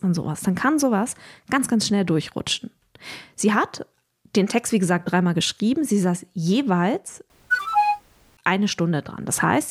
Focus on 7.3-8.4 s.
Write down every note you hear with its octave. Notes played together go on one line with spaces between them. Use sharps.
F#6
D6
E6
G#5